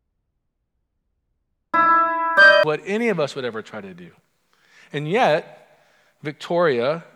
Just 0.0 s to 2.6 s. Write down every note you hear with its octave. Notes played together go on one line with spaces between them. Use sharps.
E4
D5 D#5 G6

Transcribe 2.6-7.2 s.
what any of us would ever try to do. And yet, Victoria,